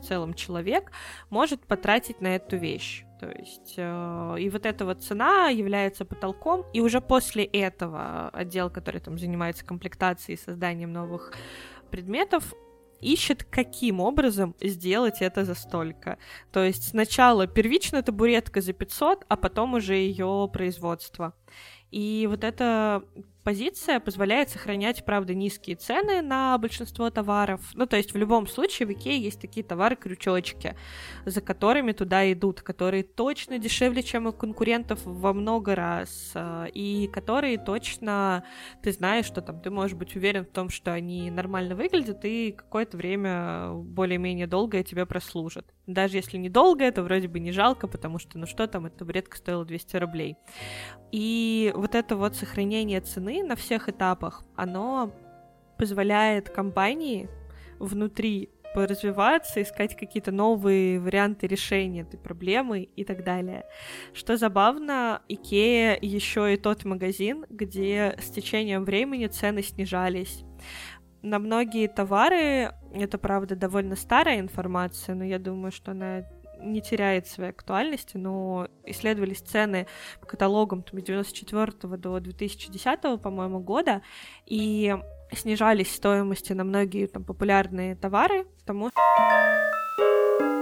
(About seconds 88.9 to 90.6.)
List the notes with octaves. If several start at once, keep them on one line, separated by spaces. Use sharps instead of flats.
D#5 F5 A#5 C6
A3 E5 D7
D5 D#5 A6
E6
G#4 B4 C5 D5 D#5
D4 B4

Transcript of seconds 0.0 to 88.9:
целом человек может потратить на эту вещь. То есть, э, и вот эта вот цена является потолком, и уже после этого отдел, который там занимается комплектацией и созданием новых предметов, ищет, каким образом сделать это за столько. То есть сначала первичная табуретка за 500, а потом уже ее производство. И вот эта позиция позволяет сохранять, правда, низкие цены на большинство товаров. Ну, то есть в любом случае в Икее есть такие товары-крючочки, за которыми туда идут, которые точно дешевле, чем у конкурентов во много раз, э, и которые точно ты знаешь, что там ты можешь быть уверен в том, что они нормально выглядят, и какое-то время более-менее долгое тебе прослужат. Даже если недолго, это вроде бы не жалко, потому что, ну что там, эта табуретка стоила 200 рублей. И вот это вот сохранение цены на всех этапах, оно позволяет компании внутри поразвиваться, искать какие-то новые варианты решения этой проблемы и так далее. Что забавно, Икея еще и тот магазин, где с течением времени цены снижались. На многие товары, это правда довольно старая информация, но я думаю, что она не теряет своей актуальности, но исследовались цены по каталогам там, с 94 до 2010, по-моему, года, и снижались стоимости на многие там популярные товары, потому